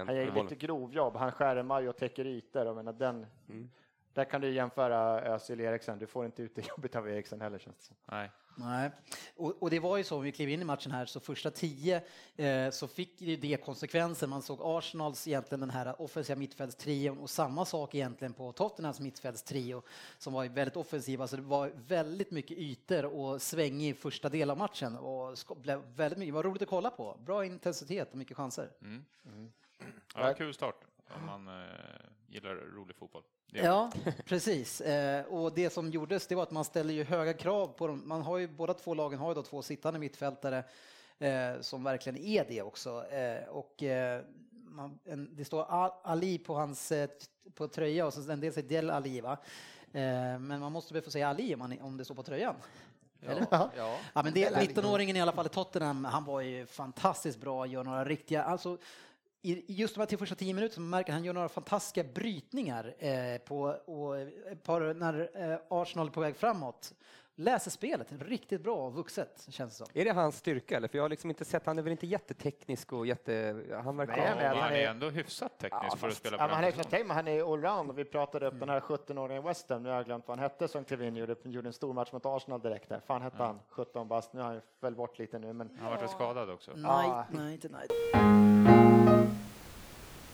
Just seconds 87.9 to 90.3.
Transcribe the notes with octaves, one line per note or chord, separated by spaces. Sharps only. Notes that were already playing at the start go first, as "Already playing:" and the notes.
Already playing: A#4
G#2 G#3
A#2 G#3
D#5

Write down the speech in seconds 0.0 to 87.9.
Han, gör lite grovjobb, han skärmar och täcker ytor, och menar den, där kan du jämföra Özil Eriksen, du får inte ut det jobbet av Eriksen heller känns det som. Nej. Nej, och, och det var ju så, om vi klev in i matchen här, så första tio eh, så fick ju det konsekvenser. Man såg Arsenals egentligen den här offensiva mittfältstrion och samma sak egentligen på Tottenhams mittfältstrio som var väldigt offensiva. Så det var väldigt mycket ytor och svängig första del av matchen och blev väldigt mycket, det var roligt att kolla på. Bra intensitet och mycket chanser. Ja, kul start om man eh, gillar rolig fotboll. Ja, precis. Eh, och det som gjordes det var att man ställer ju höga krav på dem. Man har ju, båda två lagen har ju då två sittande mittfältare eh, som verkligen är det också. Och man, en, det står Ali på hans på tröja och så en del säger Del Ali va? Men man måste väl få säga Ali om, man, om det står på tröjan. Eller? Ja. Ja, men det, 19-åringen i alla fall i Tottenham, han var ju fantastiskt bra, gör några riktiga, alltså i just de här första tio minuterna märker han gör några fantastiska brytningar eh, på, och eh, par, när eh, Arsenal är på väg framåt. Läser spelet riktigt bra och vuxet känns det som. Är det hans styrka eller? För jag har liksom inte sett, han är väl inte jätteteknisk och jätte... Han verkar... Nej, men Han han är ändå hyfsat teknisk Ja, för att spela Ja, på men han, den är, han är allround och vi pratade upp den här 17-åringen i Western, nu har jag glömt vad han hette, som klev in gjorde, gjorde en stor match mot Arsenal direkt där. Fan hette han? 17 bast, nu har han väl bort lite nu men Han har varit skadad också. Night, night, night.